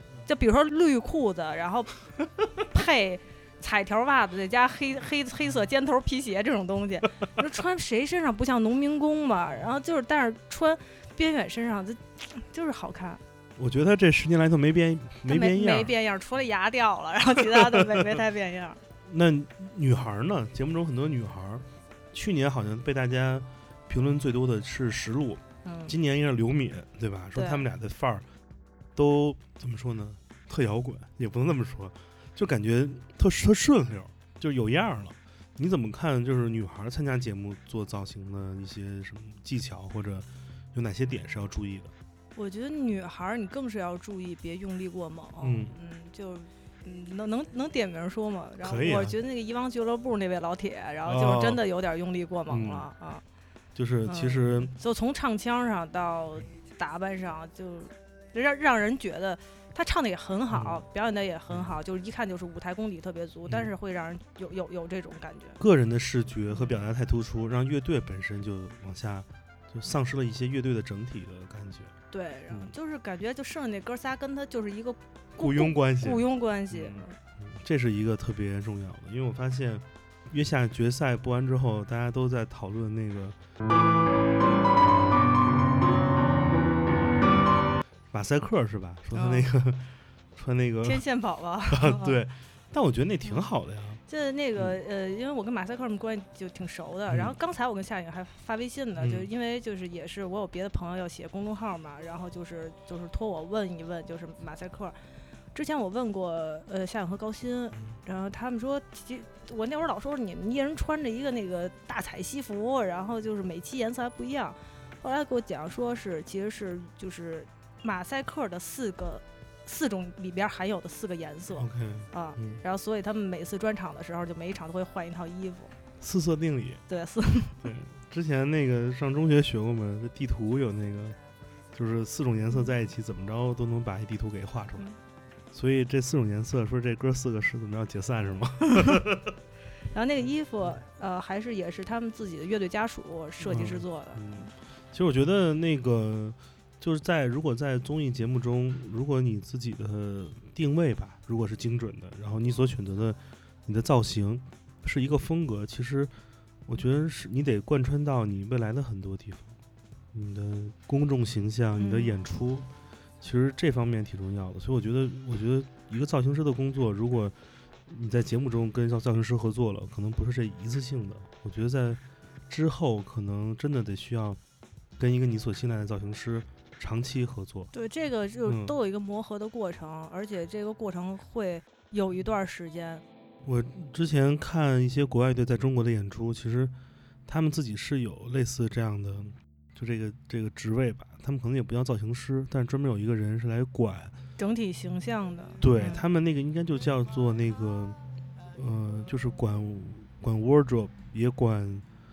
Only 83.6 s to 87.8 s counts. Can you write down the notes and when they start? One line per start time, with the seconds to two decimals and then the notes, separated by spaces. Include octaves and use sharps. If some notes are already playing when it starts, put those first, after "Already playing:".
Already playing: A2
83.70 E3 D6
84.06 A1
84.40 G3 C6
84.64 B5
84.77 G2 B5
84.88 C6
85.11 B2 D6
85.35 C6
85.47 F#1
85.59 C6
85.82 F#3 C6
86.16 E2
86.52 E3
86.87 G1
87.22 G3 D6
87.46 C6